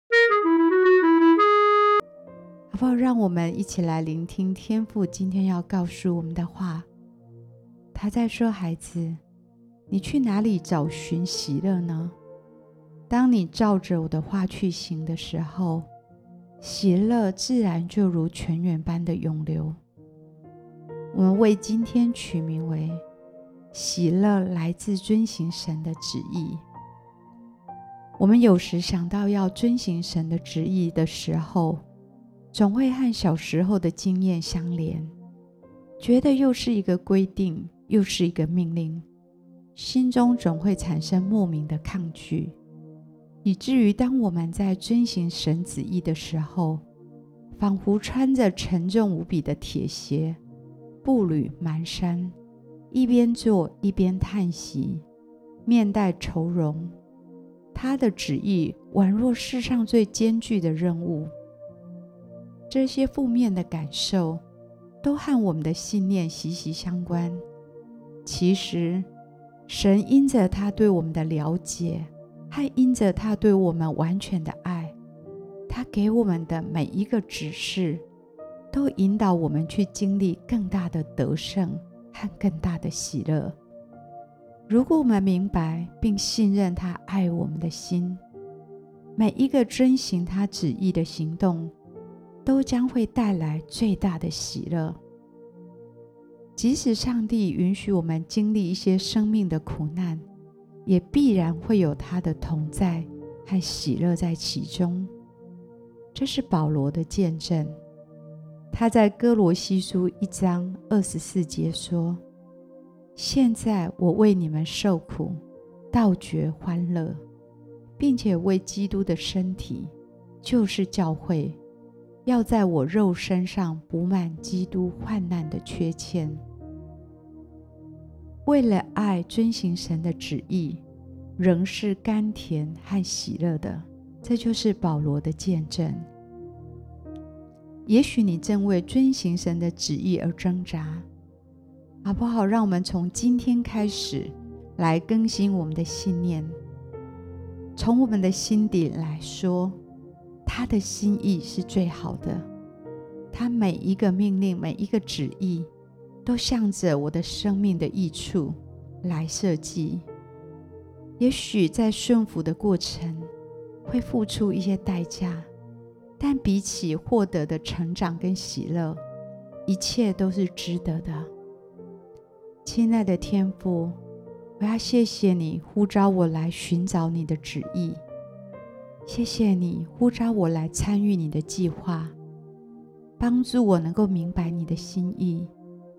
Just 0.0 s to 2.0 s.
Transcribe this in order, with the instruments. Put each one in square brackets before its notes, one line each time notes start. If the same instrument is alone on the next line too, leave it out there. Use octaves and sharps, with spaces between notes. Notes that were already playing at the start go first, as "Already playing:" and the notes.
[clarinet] A#4
G#4
E4
E4
F#4
F#4
E4
E4
G#4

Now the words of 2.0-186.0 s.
好不好？让我们一起来聆听天父今天要告诉我们的话。他在说：“孩子，你去哪里找寻喜乐呢？当你照着我的话去行的时候，喜乐自然就如泉源般的涌流。”我们为今天取名为“喜乐来自遵行神的旨意”。我们有时想到要遵行神的旨意的时候，总会和小时候的经验相连，觉得又是一个规定，又是一个命令，心中总会产生莫名的抗拒，以至于当我们在遵行神旨意的时候，仿佛穿着沉重无比的铁鞋，步履蹒跚，一边做一边叹息，面带愁容。他的旨意宛若世上最艰巨的任务。这些负面的感受，都和我们的信念息息相关。其实，神因着他对我们的了解，还因着他对我们完全的爱，他给我们的每一个指示，都引导我们去经历更大的得胜和更大的喜乐。如果我们明白并信任他爱我们的心，每一个遵行他旨意的行动，都将会带来最大的喜乐。即使上帝允许我们经历一些生命的苦难，也必然会有他的同在和喜乐在其中。这是保罗的见证。他在哥罗西书一章二十四节说：“现在我为你们受苦，倒觉欢乐，并且为基督的身体，就是教会。”要在我肉身上补满基督患难的缺欠，为了爱遵行神的旨意，仍是甘甜和喜乐的。这就是保罗的见证。也许你正为遵行神的旨意而挣扎，好不好？让我们从今天开始来更新我们的信念，从我们的心底来说。他的心意是最好的，他每一个命令、每一个旨意，都向着我的生命的益处来设计。也许在顺服的过程会付出一些代价，但比起获得的成长跟喜乐，一切都是值得的。亲爱的天父，我要谢谢你呼召我来寻找你的旨意。谢谢你呼召我来参与你的计划，帮助我能够明白你的心意，